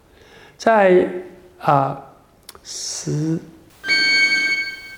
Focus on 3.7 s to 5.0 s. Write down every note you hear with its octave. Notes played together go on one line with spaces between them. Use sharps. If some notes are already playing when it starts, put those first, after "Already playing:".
G6 C#7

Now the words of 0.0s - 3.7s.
在啊十